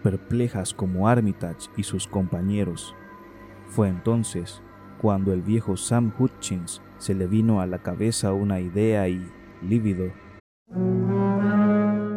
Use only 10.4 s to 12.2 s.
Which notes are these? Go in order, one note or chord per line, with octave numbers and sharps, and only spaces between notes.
A#2 F#3
G3
A2 G#3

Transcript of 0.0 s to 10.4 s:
perplejas como Armitage y sus compañeros. Fue entonces cuando el viejo Sam Hutchins se le vino a la cabeza una idea y, lívido,